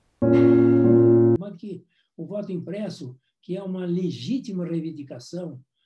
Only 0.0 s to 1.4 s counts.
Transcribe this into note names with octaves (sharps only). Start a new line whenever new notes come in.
A#2 C#4
A#2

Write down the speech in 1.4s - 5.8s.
Mas que o voto impresso, que é uma legítima reivindicação